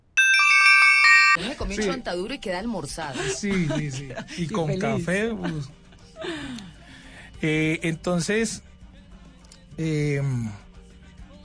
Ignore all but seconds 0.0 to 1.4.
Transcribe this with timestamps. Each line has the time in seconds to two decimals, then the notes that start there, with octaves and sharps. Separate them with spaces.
0.17 G6 E7
0.34 D7
0.39 D6
0.51 C#7
0.61 D6 D7
0.82 D6 C#7
1.04 D6 A#6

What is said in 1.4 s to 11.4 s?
Uno le come Sí. un chontaduro y queda almorzado. Sí, sí, sí. Y con feliz. café, pues, Eh, entonces, eh,